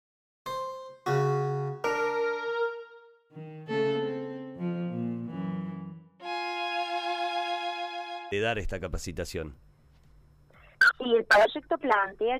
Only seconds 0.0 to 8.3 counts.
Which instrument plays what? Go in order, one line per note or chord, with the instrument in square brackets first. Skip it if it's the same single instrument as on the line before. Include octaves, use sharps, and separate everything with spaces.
[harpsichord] C5
C#3 F#4
[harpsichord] D4 [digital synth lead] A#4
[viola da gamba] D#3
C#3 A3 A4
C4
F2 F3
A#2
F#2 E3
[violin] F4 G#5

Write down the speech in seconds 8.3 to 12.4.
dar esta capacitación? Sí, el proyecto plantea